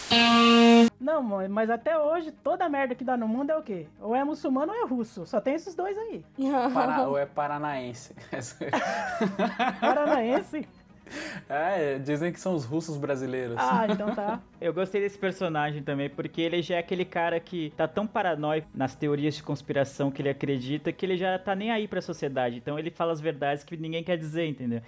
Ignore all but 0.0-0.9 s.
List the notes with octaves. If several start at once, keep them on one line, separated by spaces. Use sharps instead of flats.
A#3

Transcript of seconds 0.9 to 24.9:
Não, mãe, mas até hoje toda merda que dá no mundo é o quê? Ou é muçulmano ou é russo. Só tem esses dois aí. Para, ou é paranaense. Paranaense? É, dizem que são os russos brasileiros. Ah, então tá. Eu gostei desse personagem também, porque ele já é aquele cara que tá tão paranoico nas teorias de conspiração que ele acredita que ele já tá nem aí pra sociedade. Então ele fala as verdades que ninguém quer dizer, entendeu?